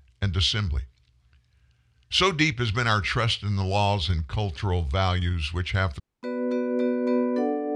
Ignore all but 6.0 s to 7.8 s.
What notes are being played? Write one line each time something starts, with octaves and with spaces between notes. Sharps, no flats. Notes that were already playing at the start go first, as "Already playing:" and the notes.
B3 F#4 B4 D5
B3 F#4 B4 D5
B3 F#4 B4 D5
B3 F#4 B4 D5
D4 A4 D5 F#5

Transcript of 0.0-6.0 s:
and assembly. So deep has been our trust in the laws and cultural values, which have, for